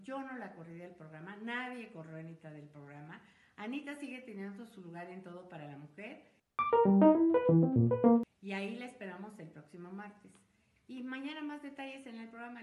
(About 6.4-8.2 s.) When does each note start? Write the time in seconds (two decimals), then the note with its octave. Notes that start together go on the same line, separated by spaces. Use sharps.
6.59 D6
6.73 A#4
6.85 G3
7.02 D#4
7.15 E4
7.34 B4
7.49 E3
7.63 C4
7.76 A#2
7.91 B4
8.04 A#3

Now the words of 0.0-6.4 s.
Yo no la corrí del programa, nadie corrió a Anita del programa. Anita sigue teniendo su lugar en todo para la mujer